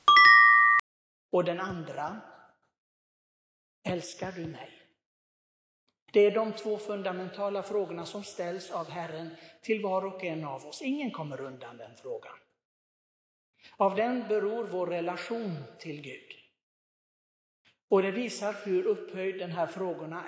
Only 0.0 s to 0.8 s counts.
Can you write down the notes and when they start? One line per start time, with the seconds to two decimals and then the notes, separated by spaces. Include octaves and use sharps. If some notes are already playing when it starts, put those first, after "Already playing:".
0.08 D6
0.17 B6
0.25 A#6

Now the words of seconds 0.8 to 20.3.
Och den andra, älskar du mig? Det är de två fundamentala frågorna som ställs av Herren till var och en av oss. Ingen kommer undan den frågan. Av den beror vår relation till Gud. Och det visar hur upphöjd de här frågorna